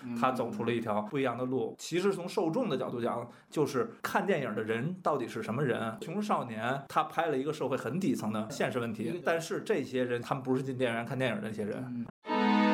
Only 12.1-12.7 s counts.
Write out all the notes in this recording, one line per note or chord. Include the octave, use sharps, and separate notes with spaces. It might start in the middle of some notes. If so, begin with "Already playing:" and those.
G#3 B3 D#4 A4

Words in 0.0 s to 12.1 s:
它走出了一条不一样的路。其实从受众的角度讲，就是看电影的人到底是什么人。雄狮少年他拍了一个社会很底层的现实问题，但是这些人他们不是进电影院看电影的那些人。